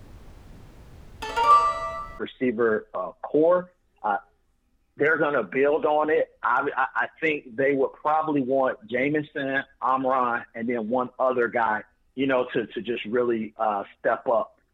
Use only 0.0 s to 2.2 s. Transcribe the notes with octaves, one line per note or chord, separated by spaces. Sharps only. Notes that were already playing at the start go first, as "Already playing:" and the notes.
A4
E5
A#4
D5
E5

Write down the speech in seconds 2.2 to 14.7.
receiver uh, core. Uh, they're going to build on it. I, I, I think they would probably want Jameson, Amron, and then one other guy, you know, to, to just really uh, step up